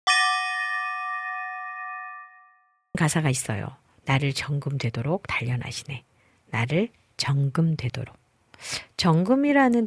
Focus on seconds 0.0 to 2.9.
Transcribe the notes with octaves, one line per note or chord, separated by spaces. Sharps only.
F#5 D6 A6 A#6 D#7